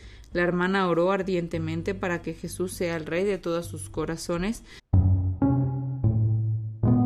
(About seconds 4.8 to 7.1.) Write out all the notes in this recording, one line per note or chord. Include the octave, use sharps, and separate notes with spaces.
F#2
C3 C#4
A2
A#2 G#3 B3